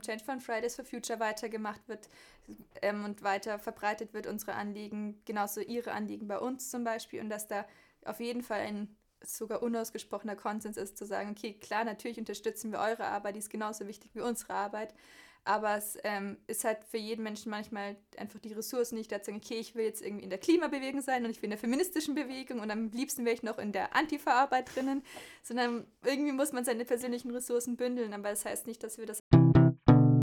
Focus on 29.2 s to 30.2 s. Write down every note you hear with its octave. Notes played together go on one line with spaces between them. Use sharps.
C3 E3
C3 E3
B2 D3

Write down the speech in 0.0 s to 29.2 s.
Change, von Fridays for Future weitergemacht wird ähm, und weiter verbreitet wird, unsere Anliegen, genauso ihre Anliegen bei uns zum Beispiel und dass da auf jeden Fall ein sogar unausgesprochener Konsens ist, zu sagen, okay, klar, natürlich unterstützen wir eure Arbeit, die ist genauso wichtig wie unsere Arbeit, aber es ähm, ist halt für jeden Menschen manchmal einfach die Ressourcen nicht, da zu sagen, okay, ich will jetzt irgendwie in der Klimabewegung sein und ich will in der feministischen Bewegung und am liebsten wäre ich noch in der Antifa-Arbeit drinnen, sondern irgendwie muss man seine persönlichen Ressourcen bündeln, aber das heißt nicht, dass wir das